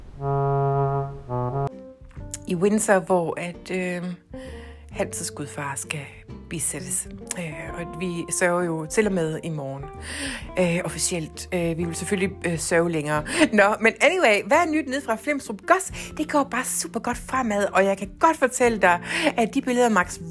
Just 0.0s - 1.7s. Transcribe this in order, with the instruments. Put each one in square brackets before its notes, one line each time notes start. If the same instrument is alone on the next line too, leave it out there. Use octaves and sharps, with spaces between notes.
[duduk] C#3
B2
C#3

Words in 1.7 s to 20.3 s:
i Windsor, hvor at... Øh, Hanses gudfar skal bisættes. Øh, og vi sørger jo til og med i morgen øh, officielt. Øh, vi vil selvfølgelig øh, sørge længere. Nå, men anyway, hvad er nyt ned fra Flemstrup Goss? Det går bare super godt fremad, og jeg kan godt fortælle dig, at de billeder, Max